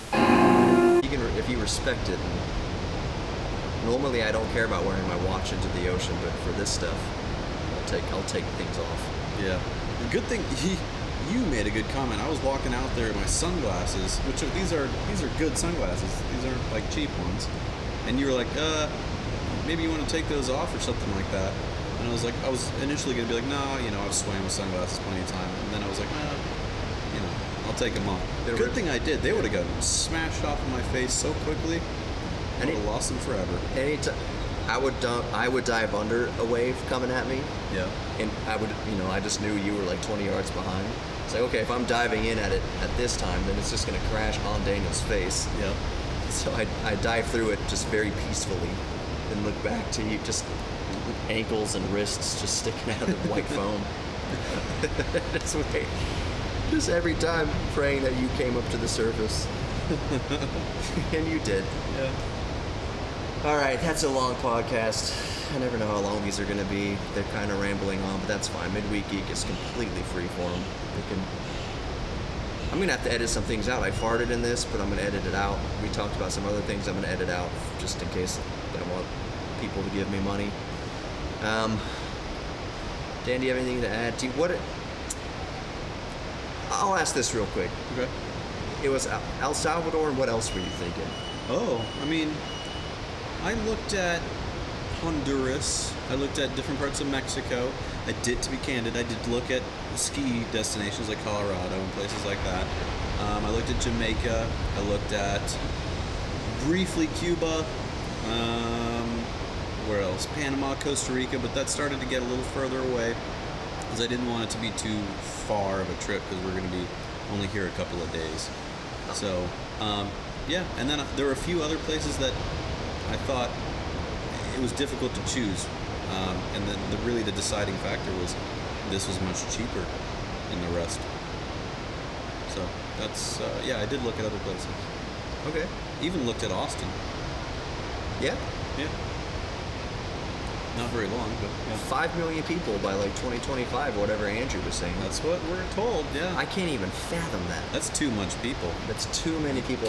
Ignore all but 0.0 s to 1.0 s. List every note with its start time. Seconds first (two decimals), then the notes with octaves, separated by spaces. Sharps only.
0.13 B1 G2 B3 F4 C5 G#5
0.68 F4